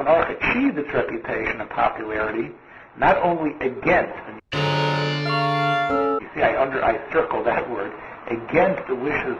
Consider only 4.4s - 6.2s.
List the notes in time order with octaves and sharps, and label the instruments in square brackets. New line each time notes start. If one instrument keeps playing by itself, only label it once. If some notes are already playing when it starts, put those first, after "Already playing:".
[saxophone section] F2 F#3 G#3 [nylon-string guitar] D3 [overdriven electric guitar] D5 A#5
[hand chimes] G#4 C#6 [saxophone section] F5
[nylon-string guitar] C#4 [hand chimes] A4 E6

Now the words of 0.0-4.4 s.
Aruch achieved its reputation and popularity not only against, and